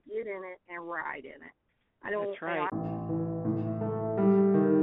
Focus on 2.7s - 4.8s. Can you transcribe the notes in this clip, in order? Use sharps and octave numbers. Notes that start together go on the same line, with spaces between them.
A1
E3
A2
A3
G3
D#3